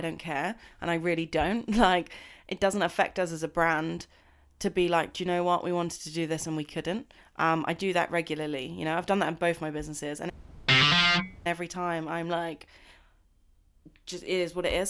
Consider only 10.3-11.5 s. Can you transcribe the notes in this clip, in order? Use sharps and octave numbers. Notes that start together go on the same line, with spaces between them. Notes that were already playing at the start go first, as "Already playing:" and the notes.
C3
D3
F3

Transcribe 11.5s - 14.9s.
every time i'm like just it is what it is.